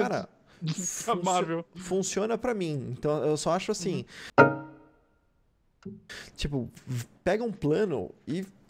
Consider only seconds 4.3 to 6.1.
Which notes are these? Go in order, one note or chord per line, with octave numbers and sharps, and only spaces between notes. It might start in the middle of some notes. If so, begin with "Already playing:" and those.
C#3 D#4 A#4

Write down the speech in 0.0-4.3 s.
Cara, Marvel. funciona pra mim. Então eu só acho assim,